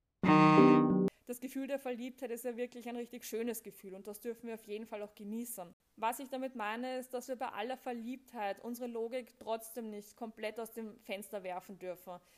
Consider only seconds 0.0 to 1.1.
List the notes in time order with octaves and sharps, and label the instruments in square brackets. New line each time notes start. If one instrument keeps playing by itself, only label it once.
[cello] D#3 [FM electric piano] F#3
[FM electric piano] B3 D4 G4
F#3